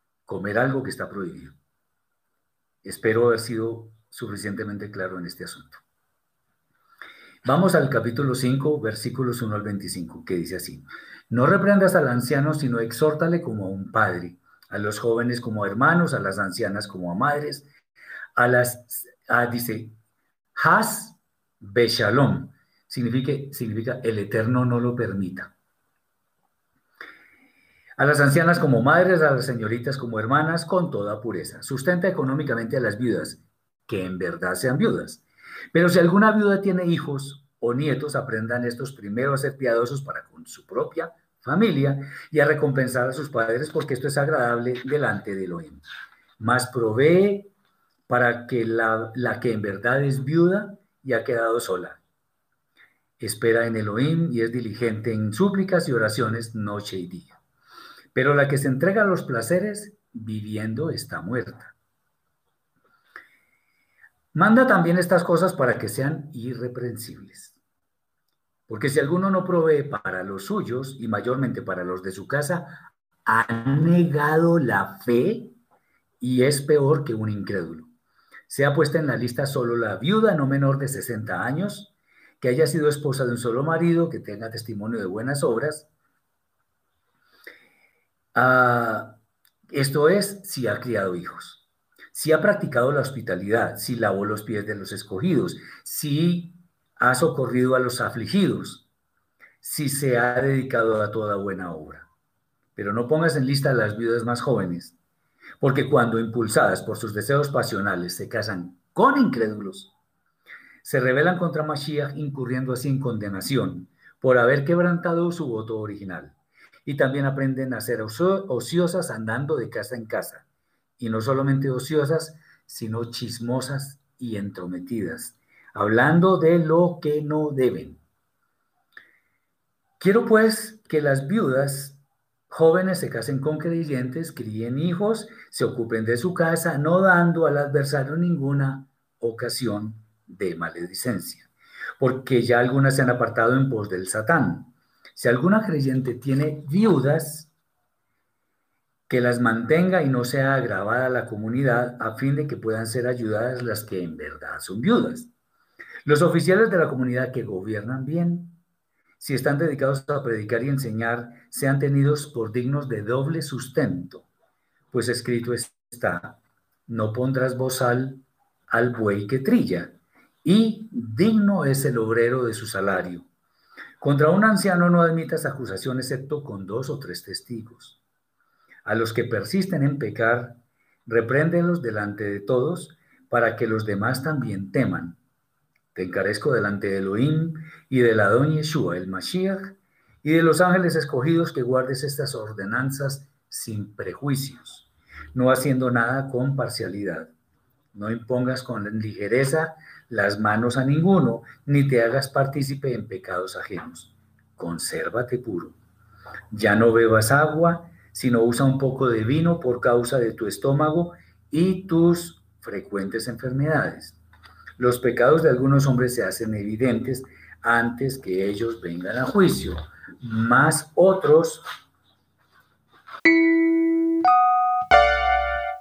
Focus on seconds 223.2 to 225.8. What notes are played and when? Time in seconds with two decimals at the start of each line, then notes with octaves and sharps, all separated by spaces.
223.25 E4 B6 C#7
224.25 F#5 D#6
224.91 B1 D5 F5 F#5